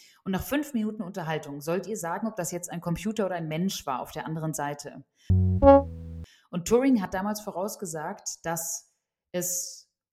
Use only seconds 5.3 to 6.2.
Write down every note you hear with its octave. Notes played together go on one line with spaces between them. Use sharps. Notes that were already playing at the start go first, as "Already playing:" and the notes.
Already playing: F#2
E2 C#4